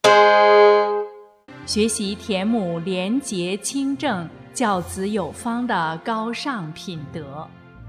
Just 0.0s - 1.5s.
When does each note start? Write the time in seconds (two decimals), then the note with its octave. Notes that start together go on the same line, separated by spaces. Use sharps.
0.04 G#3 G#4 C5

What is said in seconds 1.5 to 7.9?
学习田母廉洁清正、教子有方的高尚品德。”